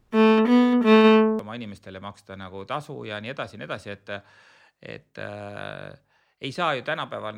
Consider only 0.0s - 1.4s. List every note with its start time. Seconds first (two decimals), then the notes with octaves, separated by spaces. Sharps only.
0.14 A3
0.48 B3
0.84 A3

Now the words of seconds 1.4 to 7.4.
oma inimestele maksta nagu tasu ja nii edasi ja nii edasi, et, et äh, ei saa ju tänapäeval